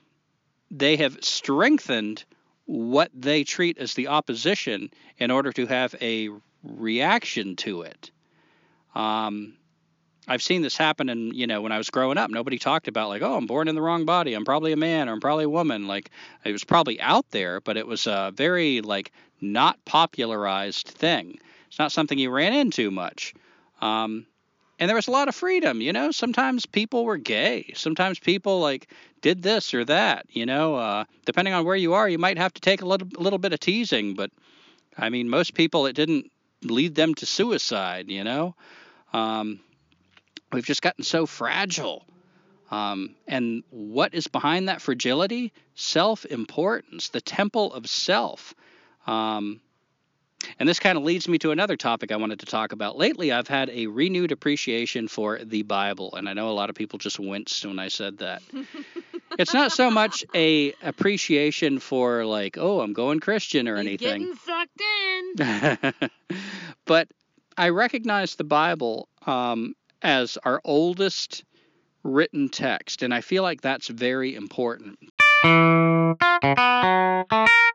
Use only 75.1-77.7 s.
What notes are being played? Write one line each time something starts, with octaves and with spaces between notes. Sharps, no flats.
D5
E3
F4
C#3
B3
F#3
A3
A#4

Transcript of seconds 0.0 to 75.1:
They have strengthened what they treat as the opposition in order to have a reaction to it. Um, I've seen this happen, and you know, when I was growing up, nobody talked about like, oh, I'm born in the wrong body. I'm probably a man, or I'm probably a woman. Like, it was probably out there, but it was a very like not popularized thing. It's not something you ran into much. Um, and there was a lot of freedom, you know. Sometimes people were gay. Sometimes people like did this or that, you know. Uh, depending on where you are, you might have to take a little, a little bit of teasing, but I mean, most people it didn't lead them to suicide, you know. Um, we've just gotten so fragile. Um, and what is behind that fragility? Self importance, the temple of self. Um, and this kind of leads me to another topic I wanted to talk about. Lately, I've had a renewed appreciation for the Bible, and I know a lot of people just winced when I said that. it's not so much a appreciation for like, oh, I'm going Christian or He's anything. Getting sucked in. but I recognize the Bible um, as our oldest written text, and I feel like that's very important.